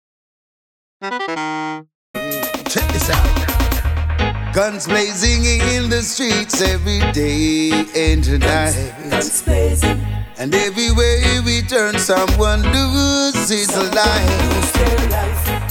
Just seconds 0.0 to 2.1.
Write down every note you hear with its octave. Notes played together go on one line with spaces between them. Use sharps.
G3
B3
G4
E3
D#3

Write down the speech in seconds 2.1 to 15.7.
check this out. Guns blazing in the streets every day and night. Guns blazing. And everywhere we turn, someone loses a life.